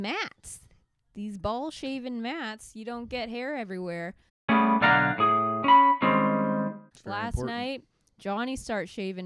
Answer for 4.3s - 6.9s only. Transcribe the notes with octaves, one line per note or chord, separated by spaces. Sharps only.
G3 A3 B3 C#4 G#4
B1 D3 D5 F5 F#5 A#5
A2 G#4
C#4 B5
D#3 G3 G#3 C4 C#4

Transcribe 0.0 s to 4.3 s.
mats, these ball shaven mats. You don't get hair everywhere.